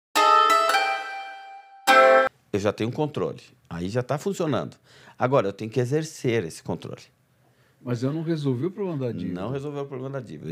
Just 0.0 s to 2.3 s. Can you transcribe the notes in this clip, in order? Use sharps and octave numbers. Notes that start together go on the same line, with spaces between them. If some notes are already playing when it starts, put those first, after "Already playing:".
G#4 A4 D#5
E5
G5 F#6
A3 C4 D4 G4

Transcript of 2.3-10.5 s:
eu já tenho um controle. Aí já está funcionando. Agora, eu tenho que exercer esse controle. Mas eu não resolvi o problema da dívida. Não resolveu o problema da dívida.